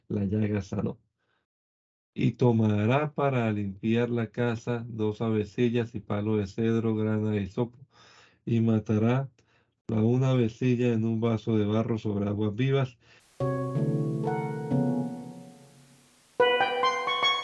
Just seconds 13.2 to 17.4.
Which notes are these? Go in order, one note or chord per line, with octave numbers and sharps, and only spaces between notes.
C3 F#4 C#5
D3 E3 A3
A4 A#4 F#5
C#3 F3 A#3 B3 C#4
B4
G5
C6
C#6
C#6